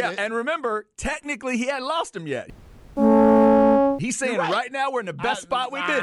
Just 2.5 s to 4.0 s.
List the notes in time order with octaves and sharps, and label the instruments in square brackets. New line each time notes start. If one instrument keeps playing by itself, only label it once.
[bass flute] A3 [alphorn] C#4